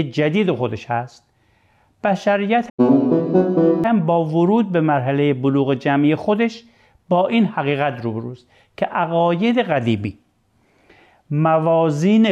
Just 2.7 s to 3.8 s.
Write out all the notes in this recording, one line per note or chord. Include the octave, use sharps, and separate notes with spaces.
B2
C#3
E3
F#3
E3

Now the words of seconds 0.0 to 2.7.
جدید خودش هست بشریت